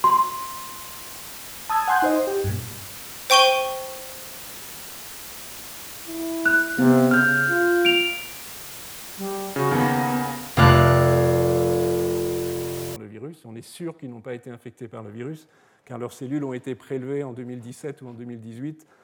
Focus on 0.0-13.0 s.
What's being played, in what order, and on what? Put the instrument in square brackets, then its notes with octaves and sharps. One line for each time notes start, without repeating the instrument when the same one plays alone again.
[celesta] C6
[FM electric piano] A5 D#6 E6 G#6
F#5 G#5 C6 F#6 G6
D#4 C5 D#5
G4
G2 A#2
[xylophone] C5 G5 C#6 D#7 G7
[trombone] E4
[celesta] F#6
[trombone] C3 [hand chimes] B3
[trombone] C#3 [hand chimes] F6 G6
[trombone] F4
[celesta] D7 F7
[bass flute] G3
[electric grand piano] C#3 [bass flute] F#4
[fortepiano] D#2 D#3 A#3 [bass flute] B3
[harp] F1 A3 F4 D5 F#6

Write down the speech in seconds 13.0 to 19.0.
le virus, on est sûr qu'ils n'ont pas été infectés par le virus, car leurs cellules ont été prélevées en 2017 ou en 2018